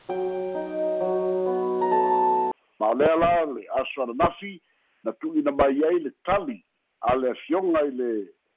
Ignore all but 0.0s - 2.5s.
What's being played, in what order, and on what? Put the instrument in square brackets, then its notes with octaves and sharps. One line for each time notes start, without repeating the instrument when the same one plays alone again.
[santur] F#3 G5
D#4
F#3
B3
A#5
A3 A5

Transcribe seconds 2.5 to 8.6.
Ma o lea la le aso ananafi na tu'ina mai ai le tali a le afioga i le